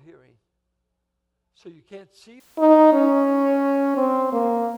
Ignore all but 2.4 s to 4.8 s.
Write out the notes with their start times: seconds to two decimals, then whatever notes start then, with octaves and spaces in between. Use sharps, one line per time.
2.58 D#4
2.93 C#4
3.97 C4
4.32 A#3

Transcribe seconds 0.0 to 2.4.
hearing. So you can't see